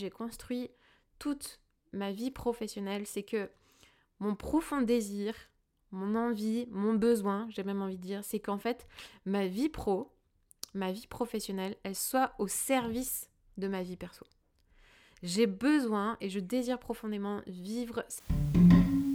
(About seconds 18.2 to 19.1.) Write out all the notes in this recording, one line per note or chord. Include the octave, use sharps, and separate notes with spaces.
D3
F3
C#4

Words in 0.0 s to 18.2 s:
j'ai construit toute ma vie professionnelle, c'est que mon profond désir, mon envie, mon besoin, j'ai même envie de dire, c'est qu'en fait ma vie pro, ma vie professionnelle, elle soit au service de ma vie perso. J'ai besoin et je désire profondément vivre